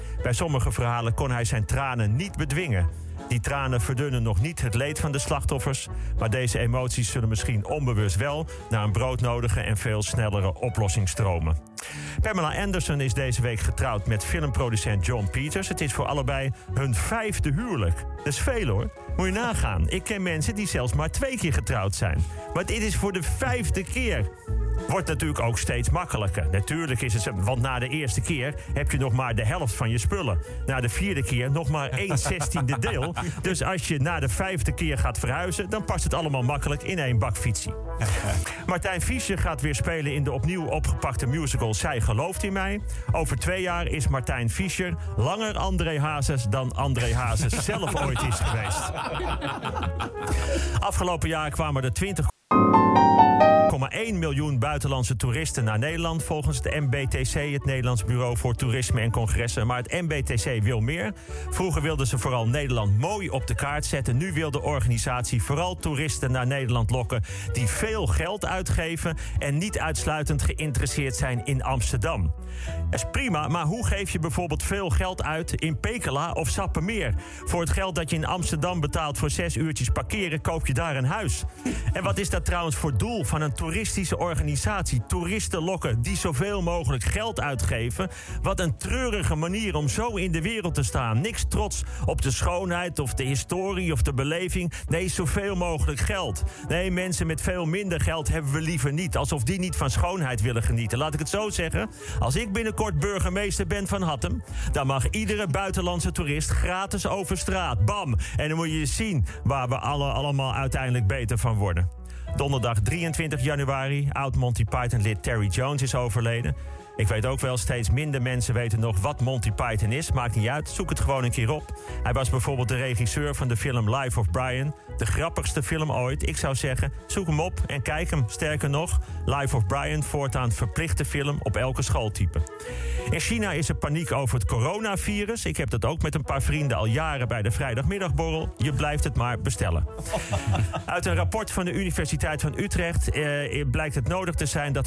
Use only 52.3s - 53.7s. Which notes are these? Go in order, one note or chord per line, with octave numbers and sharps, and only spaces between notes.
A1 G2 F#3 A3 C4 C6 D#6
A5 C6
G5 A#5
F#5 A5
D#5 G5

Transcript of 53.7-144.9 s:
20,1 miljoen buitenlandse toeristen naar Nederland volgens het MBTC, het Nederlands Bureau voor Toerisme en Congressen. Maar het MBTC wil meer. Vroeger wilden ze vooral Nederland mooi op de kaart zetten. Nu wil de organisatie vooral toeristen naar Nederland lokken die veel geld uitgeven en niet uitsluitend geïnteresseerd zijn in Amsterdam. Dat is prima, maar hoe geef je bijvoorbeeld veel geld uit in Pekela of Sappemeer? Voor het geld dat je in Amsterdam betaalt voor zes uurtjes parkeren, koop je daar een huis. En wat is dat trouwens voor doel van een toeristische organisatie? Toeristen lokken die zoveel mogelijk geld uitgeven. Wat een treurige manier om zo in de wereld te staan. Niks trots op de schoonheid of de historie of de beleving. Nee, zoveel mogelijk geld. Nee, mensen met veel minder geld hebben we liever niet. Alsof die niet van schoonheid willen genieten. Laat ik het zo zeggen. Als ik binnenkort burgemeester ben van Hattem... dan mag iedere buitenlandse toerist gratis over straat. Bam! En dan moet je zien waar we alle, allemaal uiteindelijk beter van worden. Donderdag 23 januari, oud Monty Python-lid Terry Jones is overleden. Ik weet ook wel, steeds minder mensen weten nog wat Monty Python is. Maakt niet uit, zoek het gewoon een keer op. Hij was bijvoorbeeld de regisseur van de film Life of Brian. De grappigste film ooit. Ik zou zeggen, zoek hem op en kijk hem. Sterker nog, Life of Brian voortaan verplichte film op elke schooltype. In China is er paniek over het coronavirus. Ik heb dat ook met een paar vrienden al jaren bij de vrijdagmiddagborrel. Je blijft het maar bestellen. Uit een rapport van de Universiteit van Utrecht eh, blijkt het nodig te zijn dat